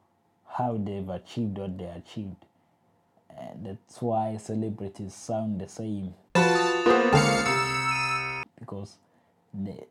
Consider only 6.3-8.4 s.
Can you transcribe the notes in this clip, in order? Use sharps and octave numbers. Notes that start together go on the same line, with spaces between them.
F3 F4 F#4 B4 A5 B5 A6 E7
D#6 A6
A#3 B3 F4 G#4 C5
C#2 D3 C4 F5 A5 C#7
C2 E6 C#7
D#7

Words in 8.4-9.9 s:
because they,